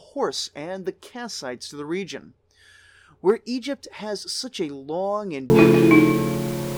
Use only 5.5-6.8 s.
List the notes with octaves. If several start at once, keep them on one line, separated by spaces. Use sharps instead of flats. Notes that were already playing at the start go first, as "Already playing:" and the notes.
Already playing: C#3 F3 A3
E4
E4
D#4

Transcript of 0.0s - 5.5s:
horse and the Kassites to the region. Where Egypt has such a long and